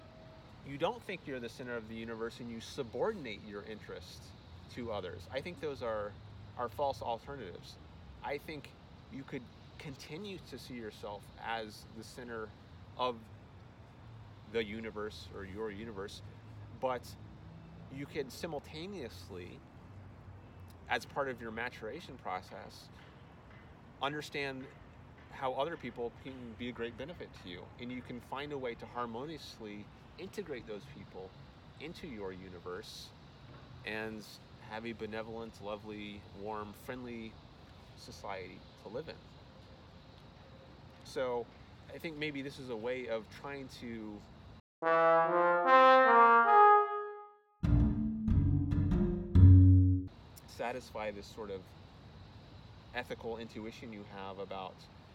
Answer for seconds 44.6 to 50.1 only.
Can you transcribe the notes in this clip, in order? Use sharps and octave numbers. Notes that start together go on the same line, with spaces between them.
E3
F3
C4
A#3
G#4
A#1 E2
A3
F#1 D3
F#2 D3
F3 G3
F#2